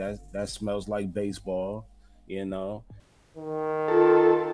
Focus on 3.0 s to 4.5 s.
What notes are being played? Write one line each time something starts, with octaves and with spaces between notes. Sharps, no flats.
D#3
F4 A4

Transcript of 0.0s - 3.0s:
That that smells like baseball. You know.